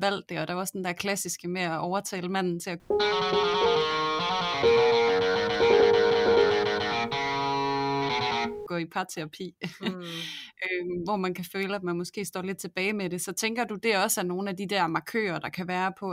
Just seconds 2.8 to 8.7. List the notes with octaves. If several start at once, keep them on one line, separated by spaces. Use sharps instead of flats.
G#4
G#3
F#3
F#3
F#3 G#4
F3
F#3
F3 A#4
D#3
F3
F#3
F3
C#3
A#2 A#4
B2
A#2
F#2
F#2
G#2
G#2
A#2 A#4
F#2 G#4
G#2 A#4
G#2
F#2
G#2
A#4
F#2 G#4
G#2
G#2
G#2
A#2
C#3
B2
B2
A#2